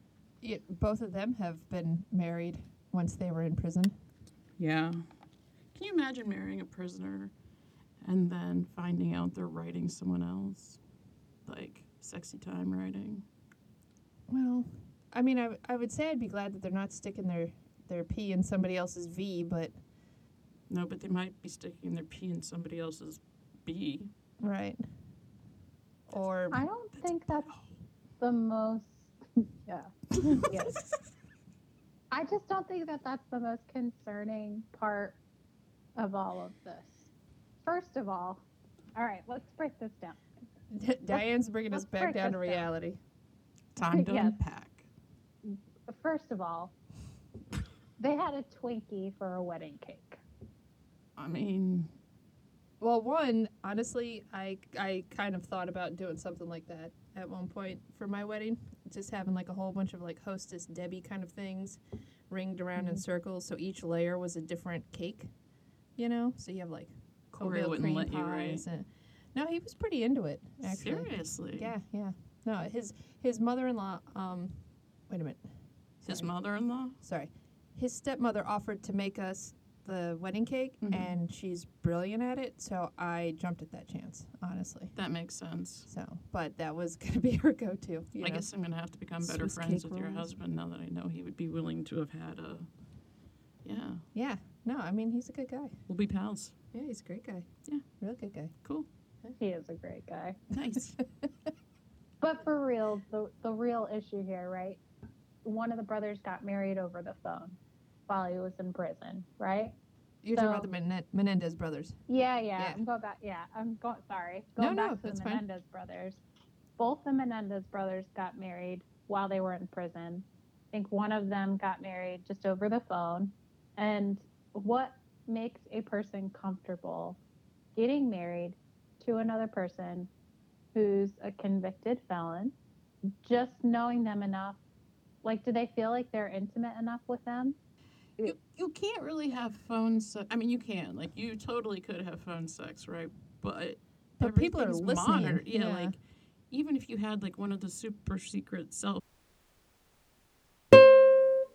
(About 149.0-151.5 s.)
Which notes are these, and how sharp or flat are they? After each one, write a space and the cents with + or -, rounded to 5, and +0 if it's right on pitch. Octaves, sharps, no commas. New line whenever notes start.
C5 +25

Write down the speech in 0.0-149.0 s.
Yeah, both of them have been married once they were in prison. Yeah. Can you imagine marrying a prisoner and then finding out they're writing someone else? Like sexy time writing? Well, I mean, I, I would say I'd be glad that they're not sticking their, their P in somebody else's V, but No, but they might be sticking their P in somebody else's B. right. Or I don't think that's the most. yeah. yes. I just don't think that that's the most concerning part of all of this. First of all, all right, let's break this down. Diane's bringing us back down to reality. Time to Yes. unpack. First of all, they had a Twinkie for a wedding cake. I mean, Well, one, honestly, I, I kind of thought about doing something like that at one point for my wedding. Just having like a whole bunch of like hostess Debbie kind of things ringed around in mm-hmm. circles. So each layer was a different cake, you know? So you have like Corey wouldn't cream let you, pies right? and- no, he was pretty into it, actually. seriously. Yeah, yeah. No, his his mother-in-law. Um, wait a minute. His mother-in-law. Sorry, his stepmother offered to make us the wedding cake, Mhm. and she's brilliant at it. So I jumped at that chance, honestly. That makes sense. So, but that was gonna be her go-to. I know? guess I'm gonna have to become better Swiss friends with your husband now that I know he would be willing to have had a. Yeah, Yeah. No, I mean he's a good guy. we'll be pals. Yeah, he's a great guy. Yeah. real good guy. Cool. He is a great guy. Nice. But for real, the the real issue here, right? One of the brothers got married over the phone while he was in prison, right? You're talking about the Men- Menendez brothers. Yeah, yeah. Yeah. I'm going back. Yeah, I'm going. Sorry, No, going no, back to that's the fine. Menendez brothers. Both the Menendez brothers got married while they were in prison. I think one of them got married just over the phone. And what makes a person comfortable getting married to another person who's a convicted felon? Just knowing them enough. Like, do they feel like they're intimate enough with them? you, you can't really have phone sex. I mean, you can. Like, you totally could have phone sex, right? But But people are listening, monitored. Yeah, yeah. like even if you had like one of the super secret cell